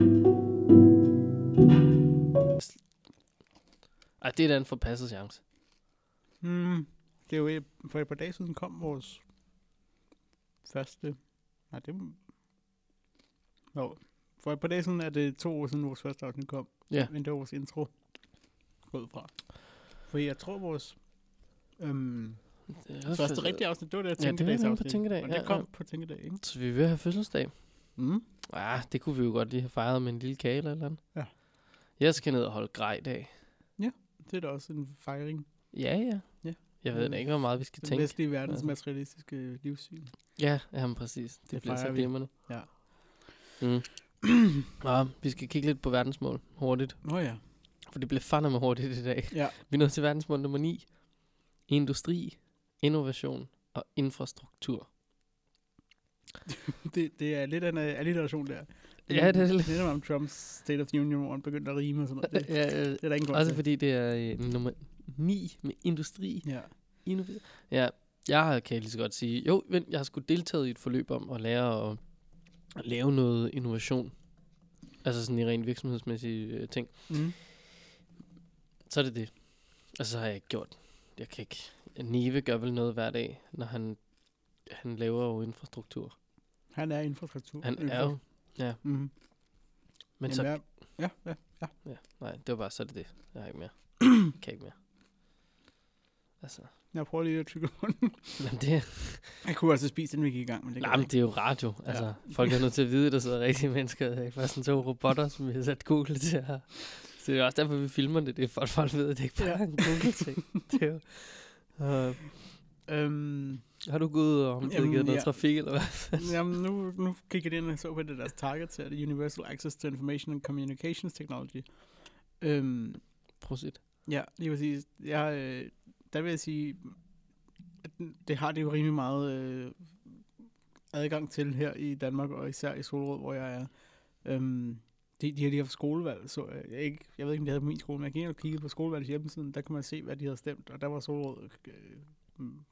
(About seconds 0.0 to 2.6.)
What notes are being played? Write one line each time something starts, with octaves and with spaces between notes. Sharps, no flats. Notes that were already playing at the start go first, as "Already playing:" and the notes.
Already playing: G#2 F#3 B3 E4
F#4
G#2 F#3 B3 E4
E2 D3 F#3 B3 F#4
C#5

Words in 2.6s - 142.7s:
sl- Ej, det er da en forpasset chance. Hmm, det er jo et- for et par dage siden kom vores første... Nej, det Nå, for et par dage siden er det to år siden vores første afsnit kom. Ja. Men det var vores intro gået fra. For jeg tror vores øhm, Det er første rigtige afsnit, det var det Ja, her det var på. Tænkedag, Og ja, det kom ja. på tænkedag, ikke? Så vi vil have fødselsdag. Mm. Ja, det kunne vi jo godt lige have fejret med en lille kage eller et eller andet. Ja. Jeg skal ned og holde grej i dag. Det er da også en fejring. Ja, ja. Ja. Jeg ved da ikke, hvor meget vi skal Den tænke. vestlige verdens Altså. materialistiske livssyn. Ja, jamen præcis. Det, Det bliver så glimrende. Ja. Mm. ja, vi skal kigge lidt på verdensmål hurtigt. Nå ja. For det bliver fandme hurtigt i dag. Ja. Vi nået til verdensmål nummer 9. Industri, innovation og infrastruktur. Det, det er lidt en øh, alliteration der. Ja, det er det. lidt. Lidt om Trumps State of the Union, hvor han begyndte at rime og sådan noget. Det, Ja, øh, det er der ingen grund også til. fordi det er øh, nummer 9 med industri. Ja. Innovation. Ja, jeg kan lige så godt sige, jo, vent, jeg har sgu deltaget i et forløb om at lære at, at lave noget innovation. Altså sådan i rent virksomhedsmæssige øh, ting. Mm. Så er det det. Og så har jeg ikke gjort. Jeg kan ikke. Neve gør vel noget hver dag, når han, han laver jo infrastruktur. Han er infrastruktur. Han er jo, ja. Mm. Men Jamen, så, ja, ja, ja, ja. ja, nej, det var bare, så det det. Jeg har ikke mere. kan ikke mere. Altså, Jeg prøver lige at tykke på den. men det, Jeg kunne altså spise den, vi gik i gang, men det nej, men jeg det er jo radio. Altså, ja. folk er nødt til at vide, at der sidder rigtige mennesker. Det er ikke bare sådan to robotter, som vi har sat Google til at... Så det er også derfor, vi filmer det. Det er for, at folk ved, at det ikke bare er en Google-ting. det er jo... Uh. Øhm, har du gået ud og omdirigeret noget ja. trafik, eller hvad? jamen, nu, nu gik jeg ind og så på det deres target til det Universal Access to Information and Communications Technology. Øhm, Prosit. Ja, lige præcis. Jeg, øh, der vil jeg sige, at det har det jo rimelig meget øh, adgang til her i Danmark, og især i Solrød, hvor jeg er. Øhm, de, de har lige haft skolevalg, så jeg, jeg, ikke, jeg ved ikke, om de havde på min skole, men jeg gik ind og kiggede på skolevalgets hjemmesiden, der kan man se, hvad de havde stemt, og der var Solrød øh,